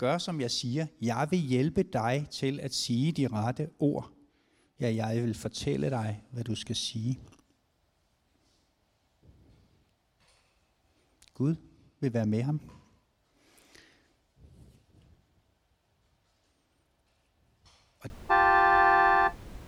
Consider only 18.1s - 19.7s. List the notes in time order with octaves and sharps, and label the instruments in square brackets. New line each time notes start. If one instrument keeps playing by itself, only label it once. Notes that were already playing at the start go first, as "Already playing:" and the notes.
[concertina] F4 G4 A5